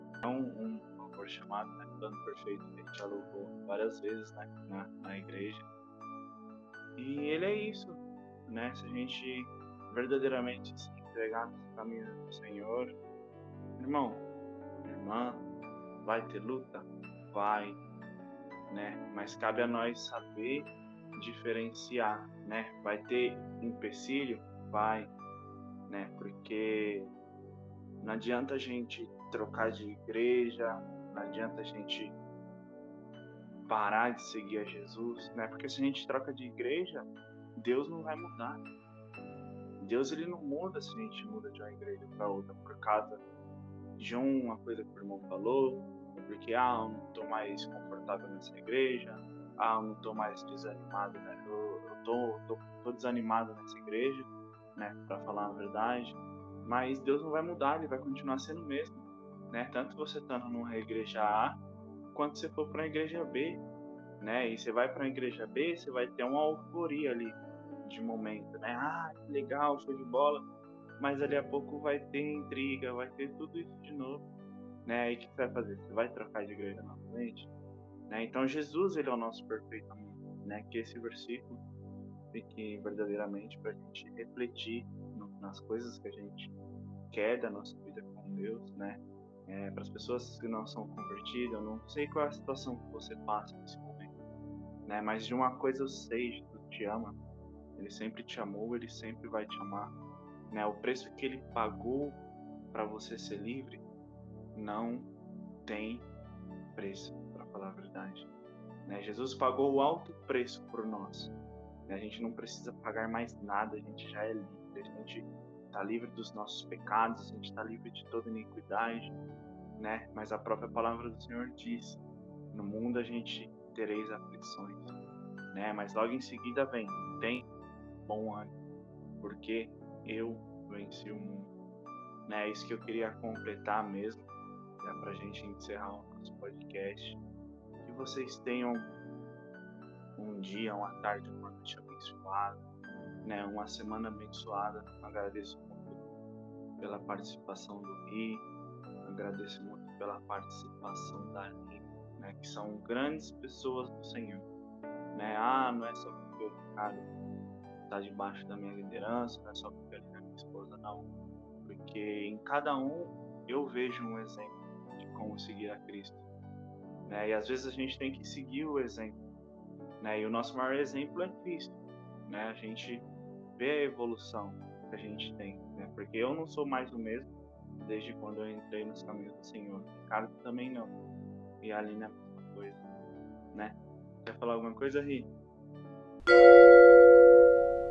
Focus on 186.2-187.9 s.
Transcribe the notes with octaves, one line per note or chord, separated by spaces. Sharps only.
F4 B4 C#5 F5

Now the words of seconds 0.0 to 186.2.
É um, amor chamado né? plano perfeito que a gente já louvou várias vezes né? na, na igreja. E ele é isso, né? Se a gente verdadeiramente se entregar no caminho do Senhor, irmão, irmã, vai ter luta, vai, né? Mas cabe a nós saber diferenciar, né? Vai ter empecilho, vai, né? Porque não adianta a gente trocar de igreja, não adianta a gente parar de seguir a Jesus, né? Porque se a gente troca de igreja, Deus não vai mudar. Deus ele não muda se a gente muda de uma igreja para outra por causa de uma coisa que o irmão falou, porque ah, eu não estou mais confortável nessa igreja, ah, eu não estou mais desanimado, né? Eu, eu tô, tô, tô desanimado nessa igreja, né? Para falar a verdade, mas Deus não vai mudar, ele vai continuar sendo o mesmo, né? Tanto você estando numa igreja A, quanto você for para a igreja B, né? E você vai para a igreja B, você vai ter uma euforia ali de momento, né? Ah, que legal, show de bola. Mas ali a pouco vai ter intriga, vai ter tudo isso de novo, né? E o que você vai fazer? Você vai trocar de igreja novamente? Né? Então Jesus, ele é o nosso perfeito amigo, né? Que esse versículo fique verdadeiramente para a gente refletir no, nas coisas que a gente quer da nossa vida com Deus, né? É, para as pessoas que não são convertidas, eu não sei qual é a situação que você passa nesse momento, né? Mas de uma coisa eu sei, Jesus te ama, ele sempre te amou, ele sempre vai te amar. Né? O preço que ele pagou para você ser livre não tem preço, para falar a verdade. Né? Jesus pagou o alto preço por nós. Né? A gente não precisa pagar mais nada, a gente já é livre, a gente está livre dos nossos pecados, a gente está livre de toda iniquidade, né? Mas a própria palavra do Senhor diz: no mundo a gente tereis aflições, né? Mas logo em seguida vem, tem bom ânimo, porque eu venci o mundo. Né, é isso que eu queria completar mesmo, né, para a gente encerrar o nosso podcast. Que vocês tenham um dia, uma tarde, uma noite abençoada, né, uma semana abençoada. Agradeço muito pela participação do Ri, agradeço muito pela participação da Nina, né, que são grandes pessoas do Senhor. Né? Ah, não é só porque eu, cara, está debaixo da minha liderança, não é só porque ele é minha esposa, não. Porque em cada um eu vejo um exemplo como seguir a Cristo. Né? E às vezes a gente tem que seguir o exemplo. Né? E o nosso maior exemplo é Cristo. Né? A gente vê a evolução que a gente tem. Né? Porque eu não sou mais o mesmo desde quando eu entrei nos caminhos do Senhor. Ricardo também não. E a Aline é a mesma coisa. Né? Quer falar alguma coisa, Ri?